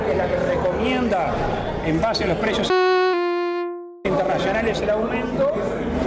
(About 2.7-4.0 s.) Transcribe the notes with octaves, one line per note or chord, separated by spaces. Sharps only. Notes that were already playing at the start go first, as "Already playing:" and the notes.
Already playing: F#4
F4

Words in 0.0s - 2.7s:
que es la que recomienda en base a los precios